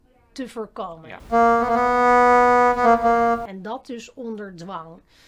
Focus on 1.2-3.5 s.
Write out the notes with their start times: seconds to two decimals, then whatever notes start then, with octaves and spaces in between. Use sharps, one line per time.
1.32 A#3
1.61 B3
1.67 A#3
1.74 B3
2.75 B3
2.84 A#3
3.03 A#3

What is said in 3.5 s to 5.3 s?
En dat dus onder dwang.